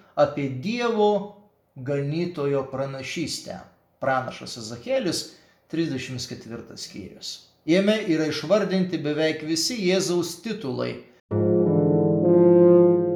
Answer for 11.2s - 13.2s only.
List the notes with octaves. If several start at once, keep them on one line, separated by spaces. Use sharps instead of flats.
G#2 F3
D3 E3
F3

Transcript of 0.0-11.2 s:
apie Dievo ganytojo pranašystę. Pranašas Ezekėlis 34 skyrius. Jame yra išvardinti beveik visi Jėzaus titulai,